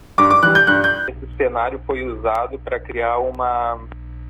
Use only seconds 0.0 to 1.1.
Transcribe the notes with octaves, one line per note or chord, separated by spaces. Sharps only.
G2 D6
D6
E3 G3 F#6
G6
G2 F#6
G6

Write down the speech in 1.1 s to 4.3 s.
esse cenário foi usado para criar uma